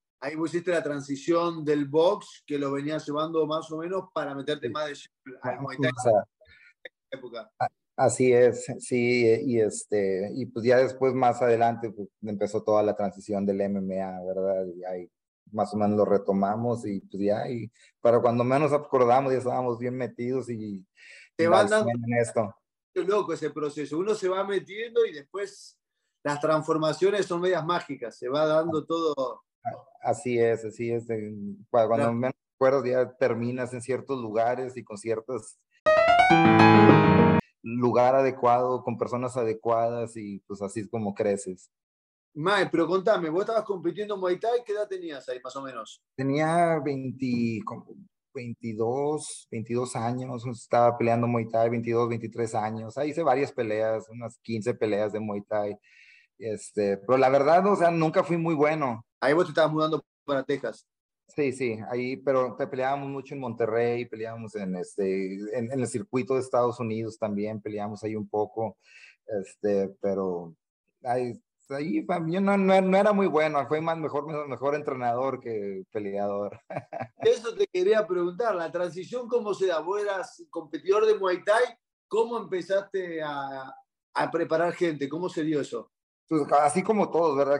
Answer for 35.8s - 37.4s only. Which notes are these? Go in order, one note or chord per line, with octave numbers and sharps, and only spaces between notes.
D#5
E5
F5
F#5
E3 G5
A2
A2 G#5
G#3
D#3
F#2
A#3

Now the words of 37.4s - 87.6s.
lugar adecuado, con personas adecuadas y pues así es como creces. Mae, pero contame, vos estabas compitiendo en Muay Thai, ¿qué edad tenías ahí más o menos? Tenía 20, 22, 22 años, estaba peleando Muay Thai, 22, 23 años, ahí hice varias peleas, unas 15 peleas de Muay Thai, este, pero la verdad, o sea, nunca fui muy bueno. Ahí vos te estabas mudando para Texas. Sí, sí, ahí, pero peleábamos mucho en Monterrey, peleábamos en, este, en, en, el circuito de Estados Unidos también, peleamos ahí un poco, este, pero ahí, ahí yo no, no, no, era muy bueno, fue más mejor, mejor entrenador que peleador. Eso te quería preguntar, la transición, ¿cómo se da? Vos eras competidor de Muay Thai, ¿cómo empezaste a, a preparar gente? ¿Cómo se dio eso? Pues así como todos, ¿verdad?